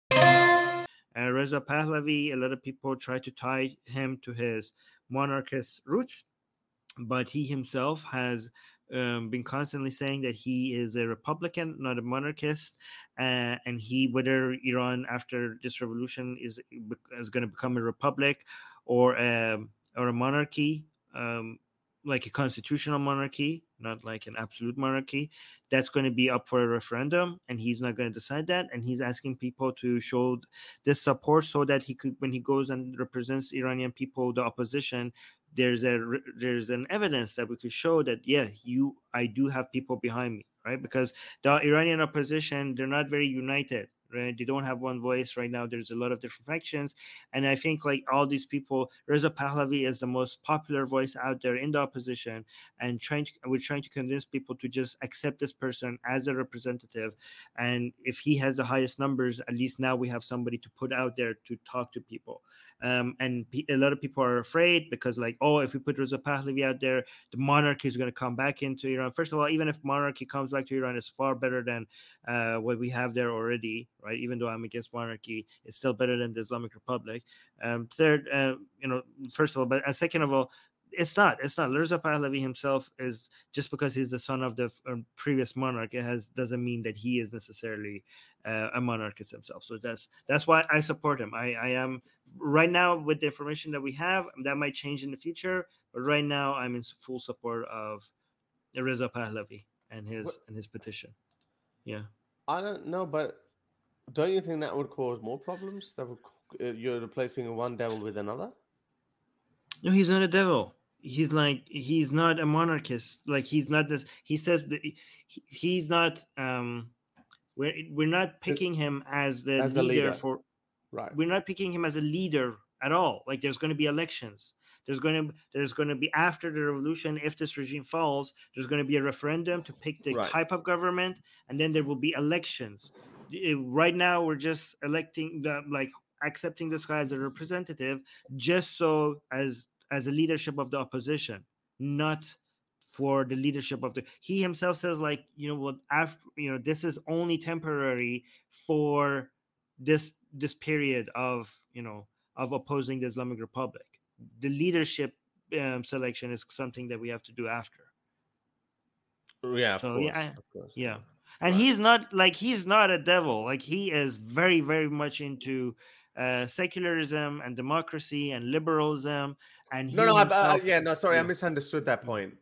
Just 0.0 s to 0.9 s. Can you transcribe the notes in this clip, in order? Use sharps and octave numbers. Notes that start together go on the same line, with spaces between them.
C4
D#4
F4